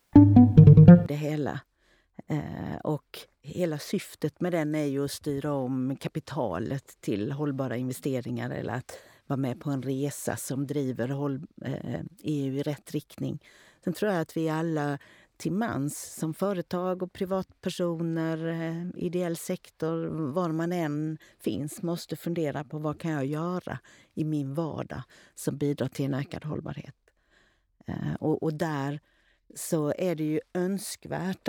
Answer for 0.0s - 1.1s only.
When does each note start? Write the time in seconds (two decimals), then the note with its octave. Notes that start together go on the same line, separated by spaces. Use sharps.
0.16 G#2 D4
0.36 B3
0.57 G#2 D#3
0.67 D3
0.77 D#3
0.88 F3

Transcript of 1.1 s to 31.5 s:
det hela. Eh, och hela syftet med den är ju att styra om kapitalet till hållbara investeringar eller att vara med på en resa som driver EU eh, i rätt riktning. Sen tror jag att vi alla till mans som företag och privatpersoner, eh, ideell sektor, var man än finns, måste fundera på vad kan jag göra i min vardag som bidrar till en ökad hållbarhet. Eh, och, och där så är det ju önskvärt